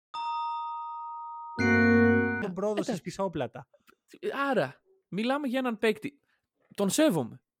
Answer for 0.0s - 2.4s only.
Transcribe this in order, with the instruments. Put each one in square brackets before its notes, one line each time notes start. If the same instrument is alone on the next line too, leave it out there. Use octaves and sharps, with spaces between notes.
[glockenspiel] A#5 D#6
[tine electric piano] G2 A3 C4 [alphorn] A#3 [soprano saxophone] F#4 [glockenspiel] F#6 C7 D7